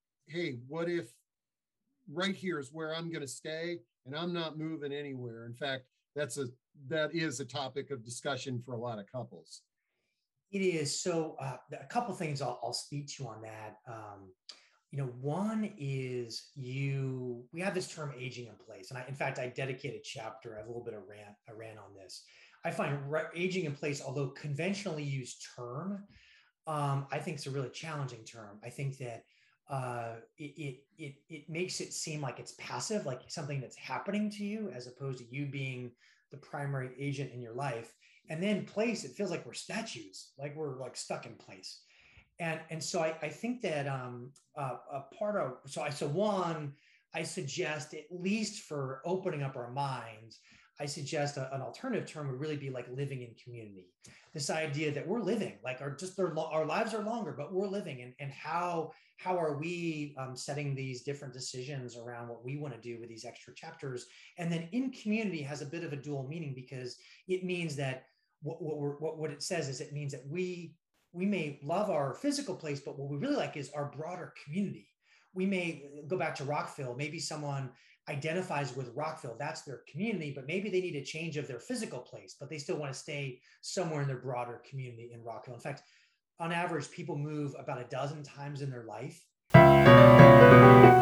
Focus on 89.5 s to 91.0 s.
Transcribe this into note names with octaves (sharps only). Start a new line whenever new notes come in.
C#2 E5
B2 C#5
D5
C#2 C#5
B4
B2
G4
F#4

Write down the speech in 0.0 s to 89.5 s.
hey, what if right here is where I'm going to stay and I'm not moving anywhere. In fact, that's a that is a topic of discussion for a lot of couples. It is. So uh, a couple things I'll, I'll, speak to on that. Um, you know, one is you. We have this term aging in place, and I, in fact, I dedicate a chapter. I have a little bit of rant. I ran on this. I find re- aging in place, although conventionally used term, um, I think it's a really challenging term. I think that uh, it, it, it makes it seem like it's passive, like something that's happening to you, as opposed to you being the primary agent in your life. And then place, it feels like we're statues, like we're like stuck in place. And, and so I, I think that um, uh, a part of, so I, so one, I suggest at least for opening up our minds, I suggest a, an alternative term would really be like living in community. This idea that we're living, like our just their, our lives are longer, but we're living, and and how how are we um, setting these different decisions around what we want to do with these extra chapters? And then in community has a bit of a dual meaning because it means that what what, what, what it says is it means that we we may love our physical place, but what we really like is our broader community we may go back to Rockville. Maybe someone identifies with Rockville, that's their community, but maybe they need a change of their physical place, but they still want to stay somewhere in their broader community in Rockville. In fact, on average, people move about a dozen times in their life,